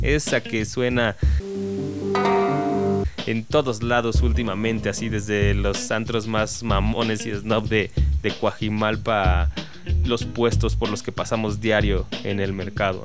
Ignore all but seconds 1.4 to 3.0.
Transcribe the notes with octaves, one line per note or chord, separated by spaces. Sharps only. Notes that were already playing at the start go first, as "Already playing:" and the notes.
Already playing: G3
G2
D3
G3
B3
G3 A#3
D3
G2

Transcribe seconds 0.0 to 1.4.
Esa que suena